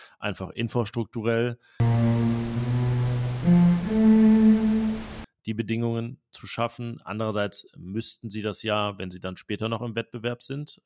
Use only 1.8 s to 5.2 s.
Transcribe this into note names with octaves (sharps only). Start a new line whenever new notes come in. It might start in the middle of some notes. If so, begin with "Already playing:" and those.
Already playing: A#2
B2
F3
A3